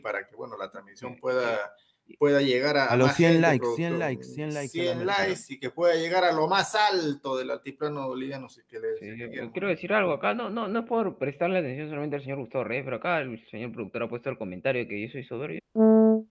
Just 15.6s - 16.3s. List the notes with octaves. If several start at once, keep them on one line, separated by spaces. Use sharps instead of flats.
A3